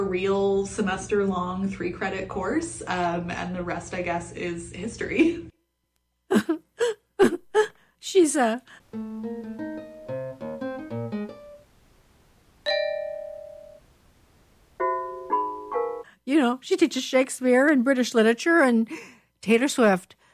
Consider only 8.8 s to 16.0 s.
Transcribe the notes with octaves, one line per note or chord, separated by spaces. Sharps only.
A3
A#3
A3
D#4
D#5
C3
D#2
C4
D#4
A#2
G#3
D5
D5 D#5 G5
F#4 G4 C5 E5
D#4 G#4 B5
A#4 B4 F5 G#5 A5 C#6